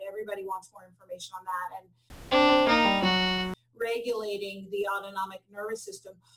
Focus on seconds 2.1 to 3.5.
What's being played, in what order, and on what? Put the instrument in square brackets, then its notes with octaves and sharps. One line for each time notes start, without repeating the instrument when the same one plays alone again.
[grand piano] C4 [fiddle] D4
[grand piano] C4
[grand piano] A#3 [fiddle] D#4
[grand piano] G3
[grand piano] F#3 [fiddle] F#4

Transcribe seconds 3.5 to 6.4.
regulating the autonomic nervous system.